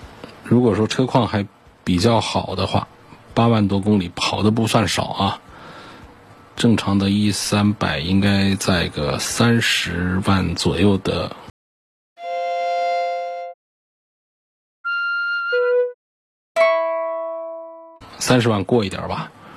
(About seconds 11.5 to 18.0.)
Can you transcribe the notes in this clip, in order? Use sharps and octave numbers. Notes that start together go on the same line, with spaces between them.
C5 F5
F6
B4
E4 C#6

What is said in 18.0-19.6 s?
三十万过一点吧，